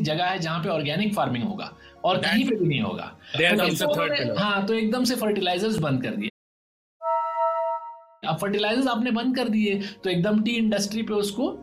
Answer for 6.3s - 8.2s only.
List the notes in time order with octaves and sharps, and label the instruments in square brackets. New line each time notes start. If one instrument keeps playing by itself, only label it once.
[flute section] E5 A#5 E6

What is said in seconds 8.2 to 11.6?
अब फर्टिलाइजर्स आपने बंद कर दिए तो एकदम टी इंडस्ट्री पे उसको